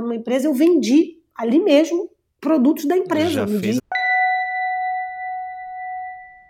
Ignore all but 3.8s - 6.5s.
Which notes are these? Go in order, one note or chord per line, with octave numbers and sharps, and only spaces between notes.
F#5 B6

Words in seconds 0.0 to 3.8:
numa empresa, eu vendi ali mesmo produtos da empresa. Já fez